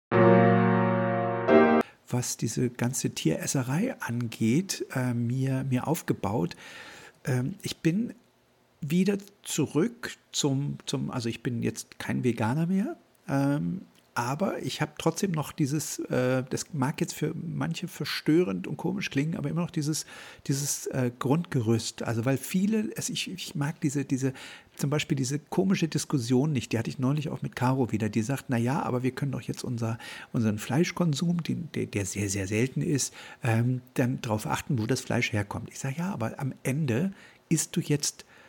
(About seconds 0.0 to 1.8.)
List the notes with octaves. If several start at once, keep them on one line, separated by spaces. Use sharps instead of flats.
A#2 F#3 A#3
A#3 D#4 G4 C5 E5